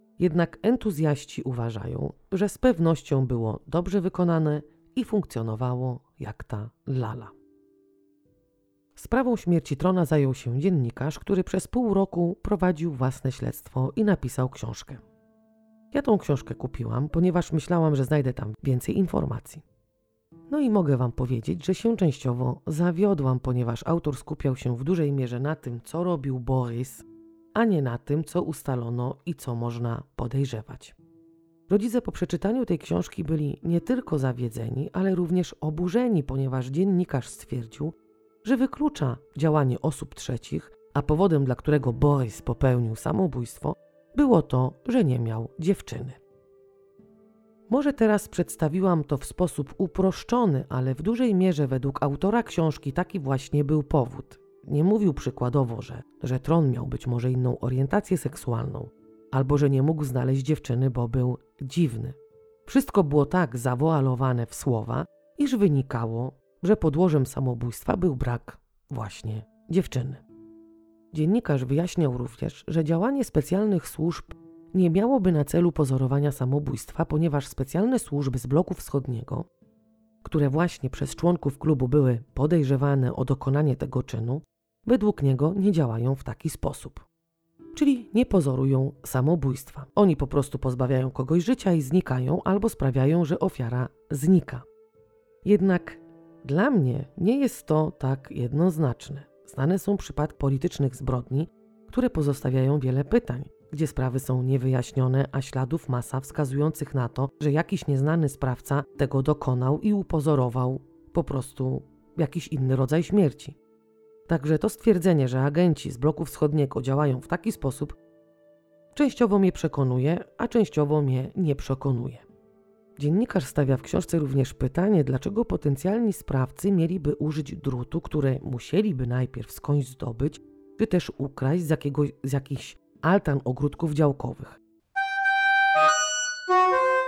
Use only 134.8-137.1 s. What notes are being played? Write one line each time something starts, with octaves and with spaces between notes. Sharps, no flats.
G5
G5
D#5
F#6
F#4
C5